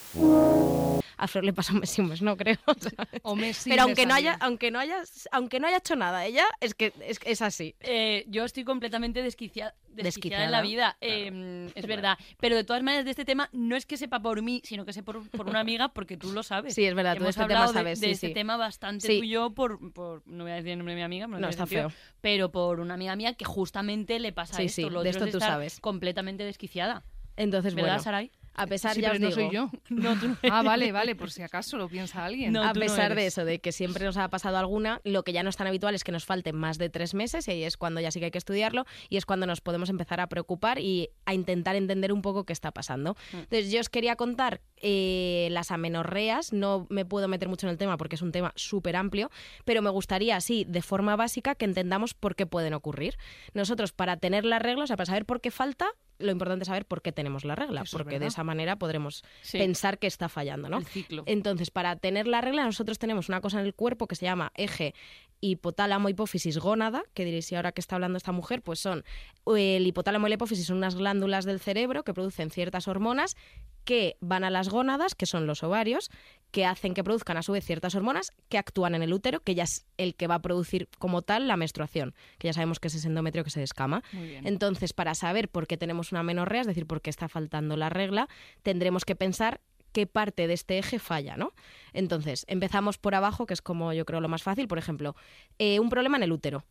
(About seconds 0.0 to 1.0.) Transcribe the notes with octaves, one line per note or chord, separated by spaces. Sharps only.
E2 C#3 E3 D#4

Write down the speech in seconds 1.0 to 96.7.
a Flor le pasa un mes y un mes, no creo. ¿sabes? O mes sí, Pero mes aunque no haya, aunque no haya, aunque no haya hecho nada, ella es que es, es así. Eh, yo estoy completamente desquicia- desquiciada, Desquiciada, en la vida, claro. eh, es verdad. Pero de todas maneras, de este tema no es que sepa por mí, sino que sé por, por una amiga, porque tú lo sabes. Sí, es verdad, tú de Hemos este tema hablado sabes, de, sí, este sí. tema bastante Sí. tú y yo, por, por- no voy a decir el nombre de mi amiga, no, No, está sentido, feo. Pero por una amiga mía que justamente le pasa Sí, esto. sí, lo de otro esto es tú estar sabes. completamente desquiciada. Entonces, ¿Verdad, bueno, Saray? A pesar Sí, ya pero os no digo, soy yo. No, tú no Ah, vale, vale, por si acaso lo piensa alguien. No, a pesar de eso, de que siempre nos ha pasado alguna, lo que ya no es tan habitual es que nos falten más de tres meses y ahí es cuando ya sí que hay que estudiarlo y es cuando nos podemos empezar a preocupar y a intentar entender un poco qué está pasando. Mm. Entonces yo os quería contar eh, las amenorreas, no me puedo meter mucho en el tema porque es un tema súper amplio, pero me gustaría así, de forma básica, que entendamos por qué pueden ocurrir. Nosotros para tener la regla, o sea, para saber por qué falta, lo importante es saber por qué tenemos la regla, Eso es porque de esa manera podremos Sí. pensar que está fallando, ¿no? El ciclo. Entonces, para tener la regla, nosotros tenemos una cosa en el cuerpo que se llama eje hipotálamo, hipófisis, gónada, que diréis, y ahora que está hablando esta mujer, pues son el hipotálamo y la hipófisis son unas glándulas del cerebro que producen ciertas hormonas que van a las gónadas, que son los ovarios, que hacen que produzcan a su vez ciertas hormonas que actúan en el útero, que ya es el que va a producir como tal la menstruación, que ya sabemos que es ese endometrio que se descama. Entonces, para saber por qué tenemos una menorrea, es decir, por qué está faltando la regla, tendremos que pensar qué parte de este eje falla, ¿no? Entonces, empezamos por abajo, que es como yo creo lo más fácil. Por ejemplo, eh, un problema en el útero.